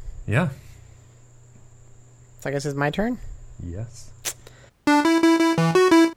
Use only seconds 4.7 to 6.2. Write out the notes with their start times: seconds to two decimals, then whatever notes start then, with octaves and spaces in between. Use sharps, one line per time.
4.87 D4
5.05 E4
5.23 E4
5.39 E4
5.58 E3
5.75 F#4
5.91 E4